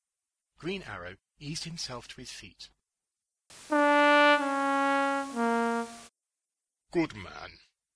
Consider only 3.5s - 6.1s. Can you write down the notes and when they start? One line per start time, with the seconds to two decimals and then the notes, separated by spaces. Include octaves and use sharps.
3.72 D4
4.41 C#4
5.34 A#3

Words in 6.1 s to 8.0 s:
Good man.